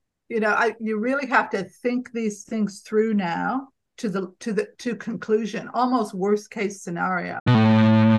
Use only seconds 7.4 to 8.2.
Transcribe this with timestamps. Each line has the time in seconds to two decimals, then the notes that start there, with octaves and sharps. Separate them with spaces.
7.47 B2
7.54 A2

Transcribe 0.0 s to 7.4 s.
You know I, you really have to think these things through now to the to the to conclusion almost worst case scenario.